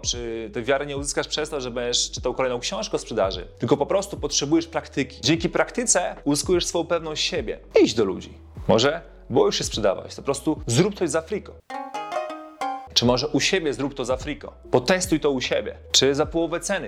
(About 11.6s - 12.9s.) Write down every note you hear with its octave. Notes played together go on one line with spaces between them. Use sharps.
C4 C#4
D#3 G#4
F4 F#4 D#5
D#4
C#4 C5 G5 C6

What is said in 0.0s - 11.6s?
czy tę wiarę nie uzyskasz przez to, że będziesz czytał kolejną książkę o sprzedaży, tylko po prostu potrzebujesz praktyki. Dzięki praktyce uzyskujesz swoją pewność siebie. Idź do ludzi. Może boisz się sprzedawać, to po prostu zrób coś za friko.